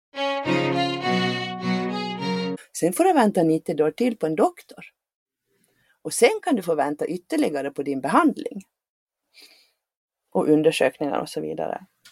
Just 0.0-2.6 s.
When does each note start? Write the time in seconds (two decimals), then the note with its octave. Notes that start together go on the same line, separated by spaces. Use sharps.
0.16 C#4
0.45 C#3 F3 D#4
0.74 F4
1.03 B2 F#3 F#4
1.61 B2 F#3 F#4
1.91 G#4
2.20 C#3 F#3 A#4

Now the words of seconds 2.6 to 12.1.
sen får du vänta 90 dagar till på en doktor. Och sen kan du få vänta ytterligare på din behandling. Och undersökningar och så vidare.